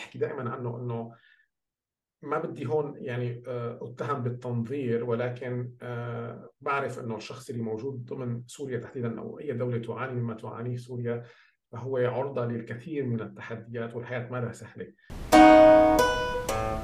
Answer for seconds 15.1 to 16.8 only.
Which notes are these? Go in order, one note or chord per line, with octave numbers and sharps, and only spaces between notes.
D#3 G#3 B3 C#4 D#4 F#5
B4
A2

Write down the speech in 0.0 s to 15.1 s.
أحكي دائما عنه إنه ما بدي هون يعني آه، أتهم بالتنظير ولكن آه، بعرف إنه الشخص اللي موجود ضمن سوريا تحديدا أو أي دولة تعاني مما تعانيه سوريا فهو عرضة للكثير من التحديات والحياة ما لها سهلة.